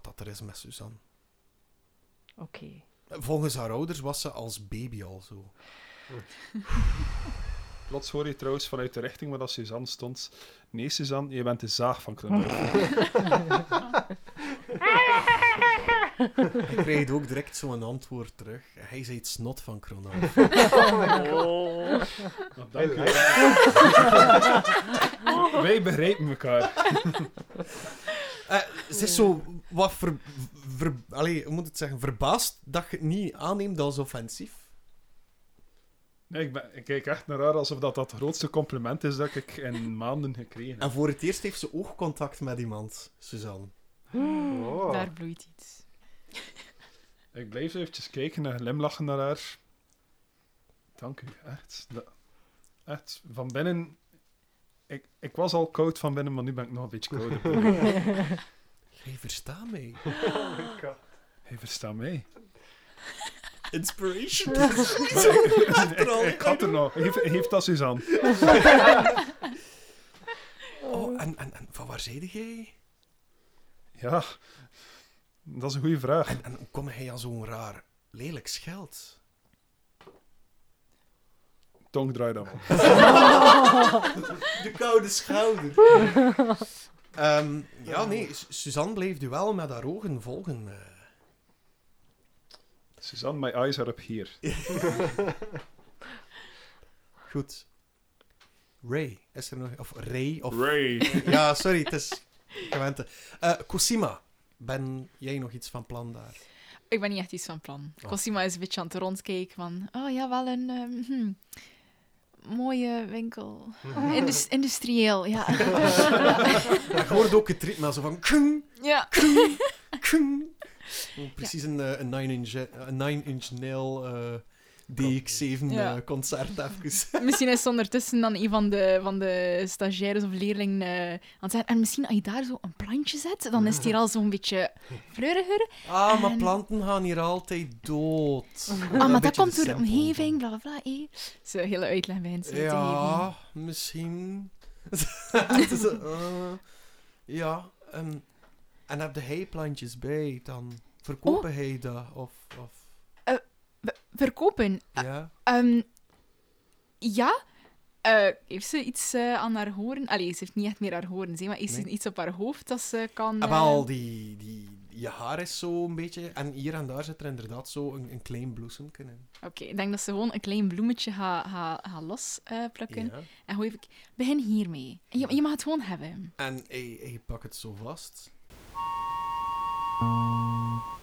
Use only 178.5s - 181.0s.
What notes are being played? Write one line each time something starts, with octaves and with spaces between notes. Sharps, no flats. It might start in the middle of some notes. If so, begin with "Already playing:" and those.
A#5 C#6
A#2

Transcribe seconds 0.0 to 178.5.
dat er is met Suzanne. Oké. Volgens haar ouders was ze als baby al zo. Plots hoor je trouwens vanuit de richting waar dat Suzanne stond. Nee, Suzanne, je bent de zaag van Kronhoven. Hij krijgt ook direct zo'n antwoord terug. Hij zei het snot van Kronhof. Nou, dank u. Wij begrijpen elkaar. Eh, ze is zo wat ver, ver, allee, hoe moet het zeggen, verbaasd dat je het niet aanneemt als offensief. Nee, ik, ben, ik kijk echt naar haar alsof dat, dat het grootste compliment is dat ik in maanden gekregen heb. En voor het eerst heeft ze oogcontact met iemand, Suzanne. Oh. Daar bloeit iets. Ik blijf eventjes kijken en glimlachen naar haar. Dank u, echt. Dat- echt, van binnen... Ik, ik was al koud van binnen, maar nu ben ik nog een beetje kouder. Jij verstaat mij. Hij verstaat mij. Inspiration. Maar ik, ik, ik had er nog. Geef, geef dat Suzanne. Oh, en, en, en van waar zeide jij? Ja, dat is een goede vraag. En, en hoe kom jij aan zo'n raar, lelijk scheld? Tong draai dan. De koude schouder. Ehm, ja, nee, Su- Suzanne bleef u wel met haar ogen volgen. eh. Suzanne, my eyes are up here. Goed. Ray, is er nog... Of Ray, of... Ray. Ja, sorry, het is gewente. Eh Cosima, ben jij nog iets van plan daar? Ik ben niet echt iets van plan. Oh. Cosima is een beetje aan het rondkijken van... Oh ja, wel een ehm, hm, mooie winkel. Indus- industrieel, ja. Ik hoorde ook het ritme zo van... Kung, ja. kung. Oh, Precies een, eh, een 9-inch een nine inch nail eh, DX7 Ja. eh, concert even. Misschien is ondertussen dan een van de, van de stagiaires of leerlingen eh, aan het zeggen... En misschien als je daar zo een plantje zet, dan is het hier al zo'n beetje fleuriger. Ah, maar En- planten gaan hier altijd dood. Ah, maar dat komt de door de omgeving, bla bla bla. eh. Zo'n hele uitleg bij Ja, misschien. Eh, ja, en, en heb de heiplantjes bij, dan verkopen hij dat, of... of. Verkopen? ja? Ehm, ja. Eh, heeft ze iets eh, aan haar horen? Allee, ze heeft niet echt meer haar horen, zeg, maar is er iets op haar hoofd dat ze kan... Ah, eh, wel, die, die, je haar is zo een beetje... En hier en daar zit er inderdaad zo een, een klein bloesemke in. Oké, ik denk dat ze gewoon een klein bloemetje gaat ga, ga losplukken. Ja. En gewoon even... Begin hiermee. Je, je mag het gewoon hebben. En hij, hij pakt het zo vast.